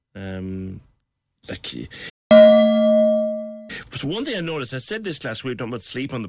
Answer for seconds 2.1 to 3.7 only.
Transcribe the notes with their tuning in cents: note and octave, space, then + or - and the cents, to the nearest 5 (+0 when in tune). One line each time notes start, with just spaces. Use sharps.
A3 +25 D#5 +0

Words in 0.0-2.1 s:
Um, like,